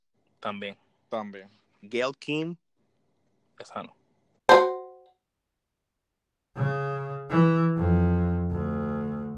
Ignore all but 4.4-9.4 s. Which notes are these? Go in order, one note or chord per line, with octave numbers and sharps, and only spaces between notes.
F#4 C5
C#3
E3
F2
D2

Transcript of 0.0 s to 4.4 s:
También. También. Gail Kim. Esa no.